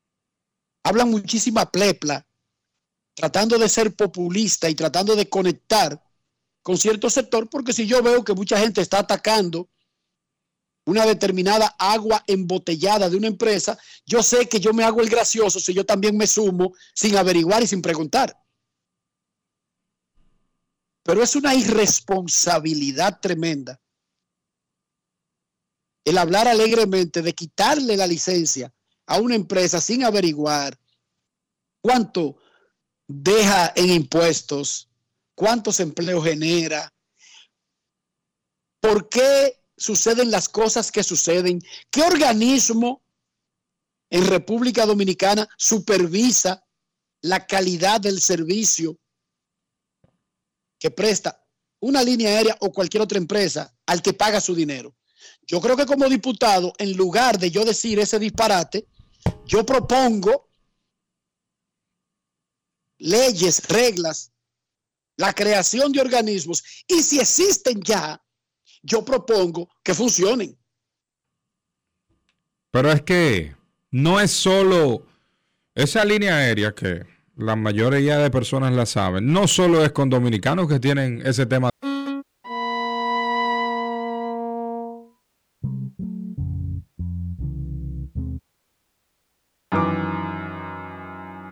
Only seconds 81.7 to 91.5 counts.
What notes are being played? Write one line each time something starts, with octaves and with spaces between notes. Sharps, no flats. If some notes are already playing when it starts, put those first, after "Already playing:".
C#4
A#3 B5
C3 G3 G#3
F#3 G3 A3
A1 F2 C#3
F2
C2 C#3 E3
D#2 B2 G#3 C4
F#2 D#3 E3 D6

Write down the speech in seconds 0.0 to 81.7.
hablan muchísima plepla tratando de ser populista y tratando de conectar con cierto sector, porque si yo veo que mucha gente está atacando una determinada agua embotellada de una empresa, yo sé que yo me hago el gracioso si yo también me sumo sin averiguar y sin preguntar. Pero es una irresponsabilidad tremenda el hablar alegremente de quitarle la licencia a una empresa sin averiguar cuánto deja en impuestos, cuántos empleos genera, por qué suceden las cosas que suceden, qué organismo en República Dominicana supervisa la calidad del servicio que presta una línea aérea o cualquier otra empresa al que paga su dinero. Yo creo que como diputado, en lugar de yo decir ese disparate, yo propongo leyes, reglas, la creación de organismos y si existen ya, yo propongo que funcionen. Pero es que no es solo esa línea aérea que la mayoría de personas la saben, no solo es con dominicanos que tienen ese tema